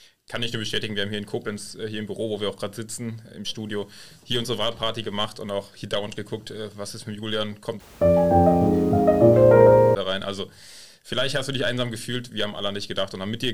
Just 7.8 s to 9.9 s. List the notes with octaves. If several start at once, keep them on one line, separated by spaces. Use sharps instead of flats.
F2 D5
G#5
F2 G5
D#5
G#2
G#2 F5
D#5
A#2 D5
C5
G#3 A#4
C5
A#4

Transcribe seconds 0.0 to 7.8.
Kann ich nur bestätigen, wir haben hier in Koblenz, äh, hier im Büro, wo wir auch gerade sitzen, im Studio, hier unsere Wahlparty gemacht und auch hier dauernd geguckt, äh, was ist mit Julian, kommt